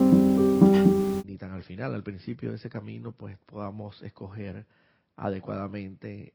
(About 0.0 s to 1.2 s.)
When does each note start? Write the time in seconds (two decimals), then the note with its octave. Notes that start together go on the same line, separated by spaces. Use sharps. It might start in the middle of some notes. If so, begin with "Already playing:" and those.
Already playing: G3 C4
0.12 G3
0.37 G4
0.61 G3
0.86 G3